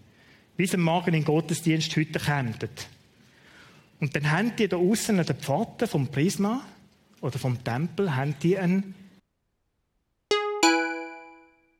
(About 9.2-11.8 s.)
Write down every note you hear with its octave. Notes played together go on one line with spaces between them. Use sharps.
G#4
E4 B4 G#5 F#6 D7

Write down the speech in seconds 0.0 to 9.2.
Wie sie morgen in den Gottesdienst heute kämen. Und dann haben die da außen an der Pforte vom Prisma oder vom Tempel, haben die einen